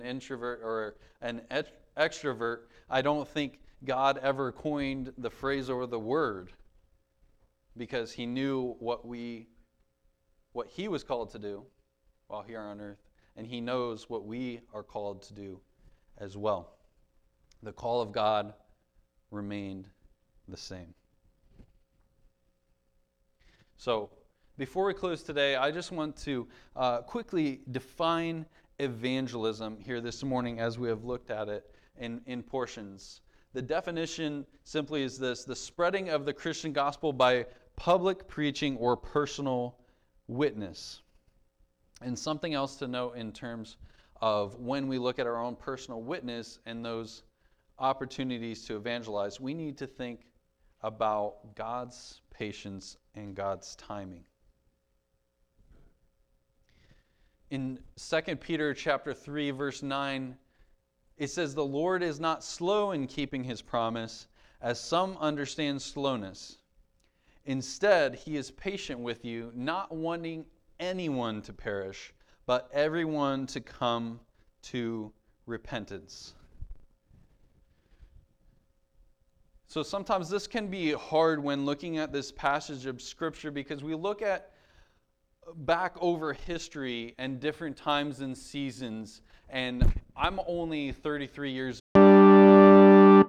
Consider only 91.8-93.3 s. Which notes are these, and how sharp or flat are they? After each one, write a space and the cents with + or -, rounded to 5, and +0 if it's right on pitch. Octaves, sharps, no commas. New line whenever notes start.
G3 +0 D4 +0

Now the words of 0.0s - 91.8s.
introvert or an extrovert, I don't think God ever coined the phrase or the word because he knew what we what he was called to do while here on earth and he knows what we are called to do as well. The call of God remained the same. So, before we close today, I just want to uh, quickly define evangelism here this morning as we have looked at it in, in portions. The definition simply is this the spreading of the Christian gospel by public preaching or personal witness. And something else to note in terms of when we look at our own personal witness and those opportunities to evangelize, we need to think about God's patience and God's timing. In 2 Peter chapter 3 verse 9 it says the Lord is not slow in keeping his promise as some understand slowness. Instead he is patient with you not wanting anyone to perish but everyone to come to repentance. So sometimes this can be hard when looking at this passage of scripture because we look at back over history and different times and seasons. And I'm only 33 years